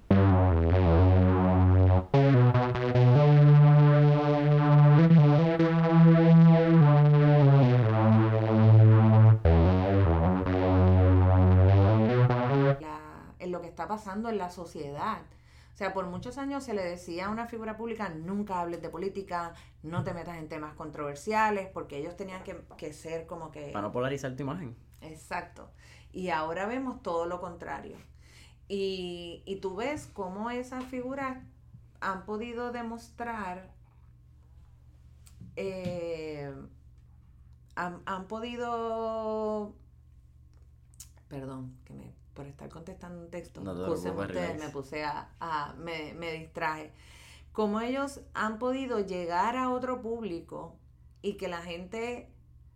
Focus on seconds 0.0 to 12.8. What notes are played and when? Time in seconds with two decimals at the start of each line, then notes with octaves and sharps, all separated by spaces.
0.11 G2
0.31 F#2
0.51 E2
0.71 F#2
0.85 E2
0.99 F#2
2.14 C#3
2.34 B2
2.54 B2
2.75 B2
2.95 B2
3.15 D3
4.98 E3
5.10 E3
5.18 D3
5.38 E3
5.59 E3
6.81 D3
7.42 C#3
7.62 B2
7.82 A2
9.45 E2
9.65 F#2
9.85 G2
10.06 E2
10.26 F#2
10.46 F#2
11.68 G2
11.89 A2
12.09 B2
12.29 B2
12.49 C#3